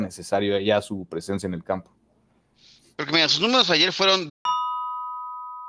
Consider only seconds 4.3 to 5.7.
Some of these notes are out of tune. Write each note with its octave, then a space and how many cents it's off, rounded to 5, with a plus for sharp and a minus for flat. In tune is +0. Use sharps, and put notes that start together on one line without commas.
B5 +0 D#6 +20